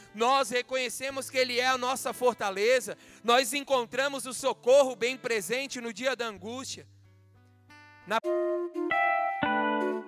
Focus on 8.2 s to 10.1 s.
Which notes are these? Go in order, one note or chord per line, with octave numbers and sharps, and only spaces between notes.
F4 D#5
D#4 F4
E5 F5 G5
A3 D4 B4
F#4